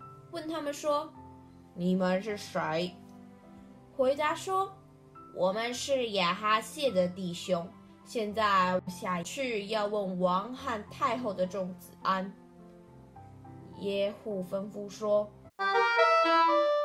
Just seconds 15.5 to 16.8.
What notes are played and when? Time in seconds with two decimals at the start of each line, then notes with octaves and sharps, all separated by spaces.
15.60 G4
15.74 A#4
15.98 E5
16.25 E4
16.48 D5